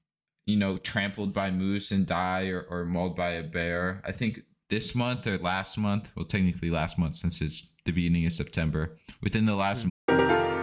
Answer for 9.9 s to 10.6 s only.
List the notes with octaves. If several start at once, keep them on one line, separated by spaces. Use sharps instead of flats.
F2 C3 D#3 G4 A#4
G4 A#4
F4 A4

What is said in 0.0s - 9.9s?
you know trampled by moose and die or, or mauled by a bear i think this month or last month well technically last month since it's the beginning of september within the last Hmm.